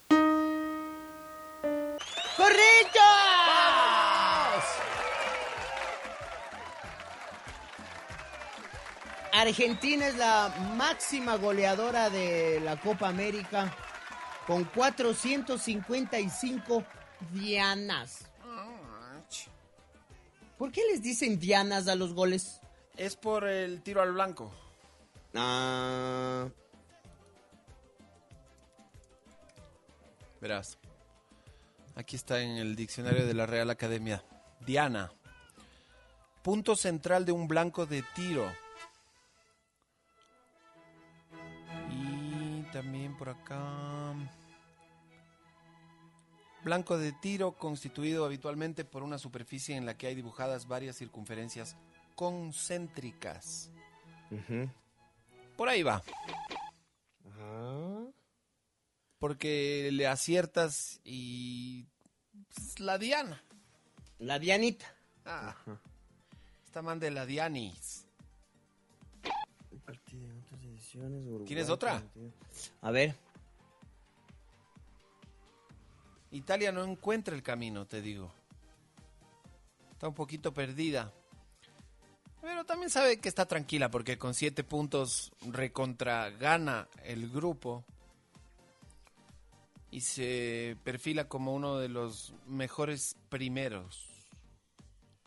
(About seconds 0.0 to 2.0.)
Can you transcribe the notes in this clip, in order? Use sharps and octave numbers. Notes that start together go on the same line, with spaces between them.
D#4
D4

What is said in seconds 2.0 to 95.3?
¡Correcto! Argentina es la máxima goleadora de la Copa América con 455 dianas. ¿Por qué les dicen dianas a los goles? Es por el tiro al blanco. Ah, Verás. Aquí está en el diccionario de la Real Academia. Diana. Punto central de un blanco de tiro. Y también por acá. Blanco de tiro constituido habitualmente por una superficie en la que hay dibujadas varias circunferencias concéntricas. Por ahí va. Ajá. Porque le aciertas y... pues, la Diana. La Dianita. Ah. Esta man de la Dianis. ¿Quieres otra? A ver. Italia no encuentra el camino, te digo. Está un poquito perdida. Pero también sabe que está tranquila porque con siete puntos recontra gana el grupo. Y se perfila como uno de los mejores primeros.